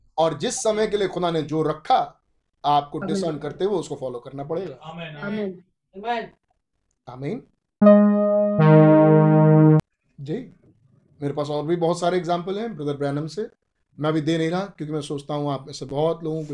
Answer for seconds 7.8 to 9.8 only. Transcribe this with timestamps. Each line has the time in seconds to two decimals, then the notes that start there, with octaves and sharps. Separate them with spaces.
7.81 G#3 D#5
8.58 D#3